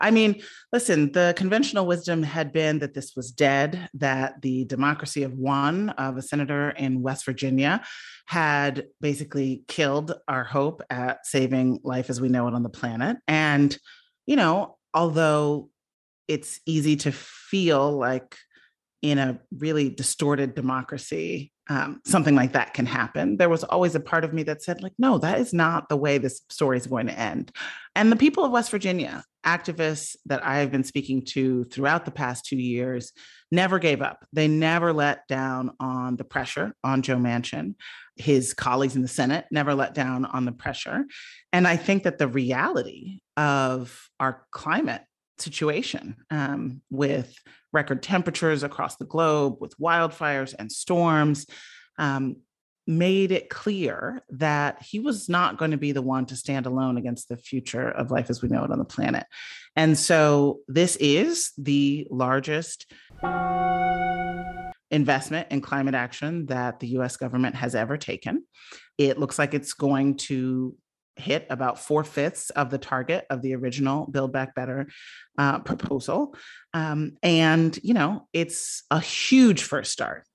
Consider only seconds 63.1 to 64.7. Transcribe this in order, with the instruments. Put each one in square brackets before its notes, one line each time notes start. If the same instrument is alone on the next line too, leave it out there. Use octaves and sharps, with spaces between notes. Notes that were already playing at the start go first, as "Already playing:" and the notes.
[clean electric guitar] F3 F#4 [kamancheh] F#5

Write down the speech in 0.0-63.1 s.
I mean, listen, the conventional wisdom had been that this was dead, that the democracy of one of a senator in West Virginia had basically killed our hope at saving life as we know it on the planet. And, you know, although it's easy to feel like in a really distorted democracy, um, something like that can happen. There was always a part of me that said, like, no, that is not the way this story is going to end. And the people of West Virginia, activists that I have been speaking to throughout the past two years, never gave up. They never let down on the pressure on Joe Manchin. His colleagues in the Senate never let down on the pressure. And I think that the reality of our climate situation um, with record temperatures across the globe, with wildfires and storms, um, made it clear that he was not going to be the one to stand alone against the future of life as we know it on the planet. And so, this is the largest